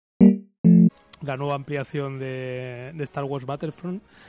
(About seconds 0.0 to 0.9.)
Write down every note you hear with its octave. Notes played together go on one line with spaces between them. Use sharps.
G3 A#3
F3 A3